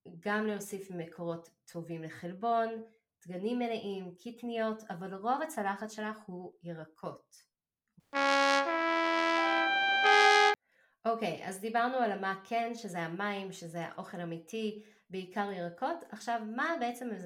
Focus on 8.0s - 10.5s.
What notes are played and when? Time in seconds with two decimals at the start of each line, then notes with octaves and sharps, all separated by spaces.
8.14 C#4
8.68 E4
9.41 G5
10.04 G#4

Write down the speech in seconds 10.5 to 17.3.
אוקיי, אז דיברנו על המה כן, שזה המים, שזה האוכל אמיתי, בעיקר ירקות. עכשיו, מה בעצם